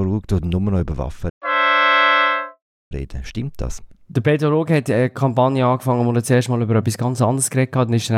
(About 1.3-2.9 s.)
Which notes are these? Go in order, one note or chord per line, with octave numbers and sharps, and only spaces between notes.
D4 C5 C#5 E5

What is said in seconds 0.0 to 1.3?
Ruck tut nur noch über Waffen